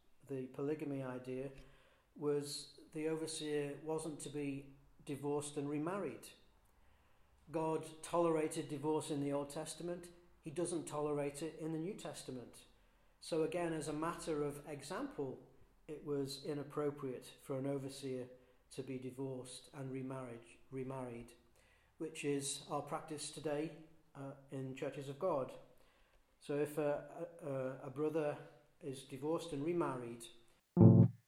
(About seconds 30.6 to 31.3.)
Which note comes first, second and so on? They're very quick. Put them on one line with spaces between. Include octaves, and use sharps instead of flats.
F3 A2 C3